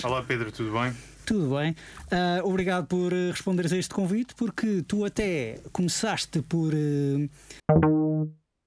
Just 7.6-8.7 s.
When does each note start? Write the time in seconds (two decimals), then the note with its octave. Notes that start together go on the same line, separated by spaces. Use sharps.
7.69 D#3
7.76 E2
7.83 D#3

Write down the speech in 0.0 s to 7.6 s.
Olá Pedro, tudo bem? Tudo bem. Uh, obrigado por uh, responderes a este convite, porque tu até começaste por uh,